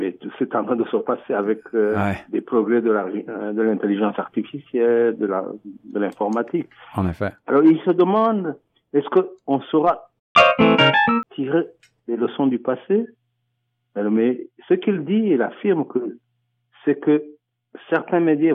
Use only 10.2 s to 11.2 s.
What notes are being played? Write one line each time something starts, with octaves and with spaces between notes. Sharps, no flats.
C5 C#5 D#5 F5 D6
E3 A3 C4
C#3 C#4 D#4 A#4
G#5 A5
A#3 E6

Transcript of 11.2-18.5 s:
tirer les leçons du passé Mais ce qu'il dit, il affirme que c'est que certains médias